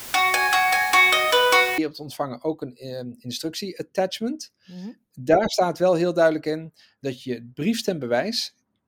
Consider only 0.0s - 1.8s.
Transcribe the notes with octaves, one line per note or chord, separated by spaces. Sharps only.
F#4
G#5
F#4
G#5
F#4
D#5
B4
F#4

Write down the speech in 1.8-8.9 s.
je hebt ontvangen ook een um, instructie attachment. Mhm. Daar staat wel heel duidelijk in dat je het briefstembewijs